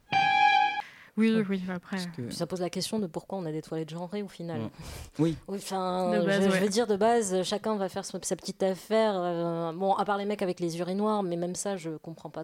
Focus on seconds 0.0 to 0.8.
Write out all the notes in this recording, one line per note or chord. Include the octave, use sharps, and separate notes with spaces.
G5 G#5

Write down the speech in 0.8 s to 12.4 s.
Oui oui après parce que- Puis ça pose la question de pourquoi on a des toilettes genrées au final. Mm. Oui. enfin, De base, je, veux dire de base, chacun va faire sa, petite affaire. euh, bon, à part les mecs avec les urinoirs, mais même ça, je comprends pas